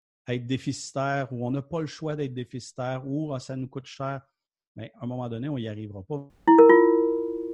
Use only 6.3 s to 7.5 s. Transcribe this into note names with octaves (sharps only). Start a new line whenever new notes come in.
E4
A#4
F4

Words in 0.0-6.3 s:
être déficitaire ou on n'a pas le choix d'être déficitaire ou ah, ça nous coûte cher, mais à un moment donné, on n'y arrivera pas.